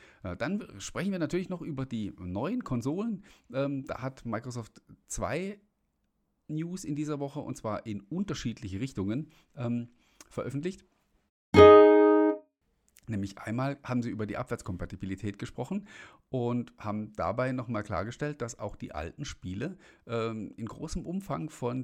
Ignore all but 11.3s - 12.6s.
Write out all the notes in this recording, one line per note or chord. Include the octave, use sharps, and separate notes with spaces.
D#4 G#4 D#5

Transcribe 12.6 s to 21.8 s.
Nämlich einmal haben sie über die Abwärtskompatibilität gesprochen und haben dabei nochmal klargestellt, dass auch die alten Spiele ähm, in großem Umfang von